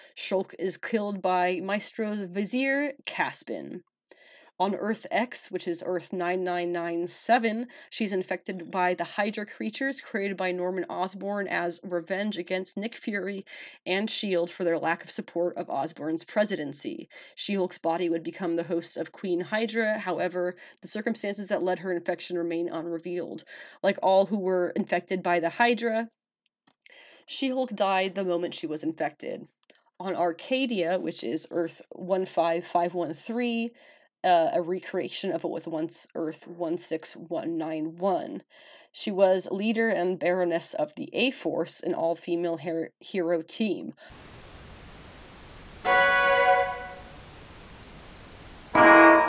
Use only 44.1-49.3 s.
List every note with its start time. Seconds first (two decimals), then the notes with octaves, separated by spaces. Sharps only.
45.85 B4 C#5 F#5
48.75 B1 G#3 A#3 E4